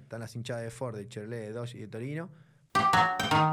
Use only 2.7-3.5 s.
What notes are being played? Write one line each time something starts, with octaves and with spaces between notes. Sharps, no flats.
G4
F#3
G5
D#3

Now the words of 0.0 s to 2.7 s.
Están las hinchadas de Ford, de Chevrolet, de Dodge y de Torino